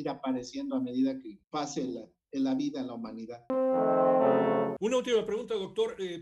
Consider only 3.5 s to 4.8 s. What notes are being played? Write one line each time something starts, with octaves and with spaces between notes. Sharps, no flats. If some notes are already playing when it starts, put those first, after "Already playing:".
Already playing: C4
F2 D#3 A3
F2 C#3 F#3 A3